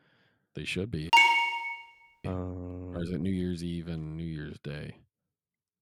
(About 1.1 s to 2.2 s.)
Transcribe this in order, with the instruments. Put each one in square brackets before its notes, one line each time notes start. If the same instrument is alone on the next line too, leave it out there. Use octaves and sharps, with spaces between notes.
[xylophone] A#5 C#7